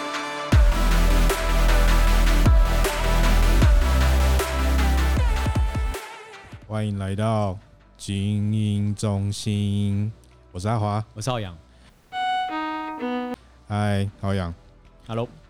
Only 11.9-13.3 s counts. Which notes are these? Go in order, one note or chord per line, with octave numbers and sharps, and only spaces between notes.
F#5
D#4
B3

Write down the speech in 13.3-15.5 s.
嗨，浩洋，Hello。